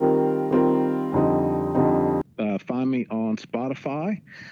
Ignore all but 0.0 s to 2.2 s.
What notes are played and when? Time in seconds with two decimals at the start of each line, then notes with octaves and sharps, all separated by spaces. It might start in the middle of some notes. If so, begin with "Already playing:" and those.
Already playing: D#3 G3 C4 F4 A#4
0.51 D#3 G3 C4 F4 A#4
1.13 F2 D3 G3 C4 D#4
1.75 F2 D3 G3 C4 D#4